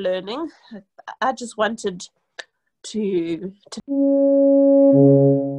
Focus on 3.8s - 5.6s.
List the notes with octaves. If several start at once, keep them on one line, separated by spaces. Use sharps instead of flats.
C#4
C#3